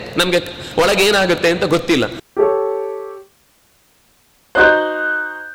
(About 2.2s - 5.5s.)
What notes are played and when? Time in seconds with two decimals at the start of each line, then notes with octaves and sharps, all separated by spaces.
2.36 G4 A4 C#5
4.55 D#4 F#4 C5 F#6 G6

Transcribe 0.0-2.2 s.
ನಮ್ಗೆ ಒಳಗೆ ಏನಾಗುತ್ತೆ ಅಂತ ಗೊತ್ತಿಲ್ಲ.